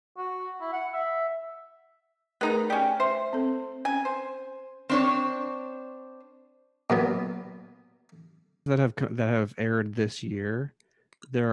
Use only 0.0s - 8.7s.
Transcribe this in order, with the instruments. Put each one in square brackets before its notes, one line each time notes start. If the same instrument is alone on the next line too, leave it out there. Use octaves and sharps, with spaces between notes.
[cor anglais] F#4
E4
F#5
E5
[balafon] A3 G#4 A#4 [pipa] B3 D#4 A#5
[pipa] C#4 G4 [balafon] D5 G5 G#5
[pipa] C5 [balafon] E5 C6
[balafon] C4 A4
[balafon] C#4 [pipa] G#5
[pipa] C5
[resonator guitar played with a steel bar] C4 D4 C#5
[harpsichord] A#2 F#3 B3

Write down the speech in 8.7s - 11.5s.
that have that have aired this year, there